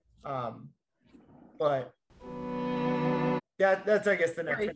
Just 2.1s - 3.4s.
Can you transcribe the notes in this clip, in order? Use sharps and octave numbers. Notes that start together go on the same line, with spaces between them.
D#3 F#3 B3 D4